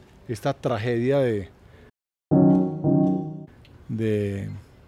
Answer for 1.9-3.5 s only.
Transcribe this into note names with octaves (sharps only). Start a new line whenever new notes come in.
D#3 F#3 C#4
D#3 F#3 C#4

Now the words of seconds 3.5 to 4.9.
de,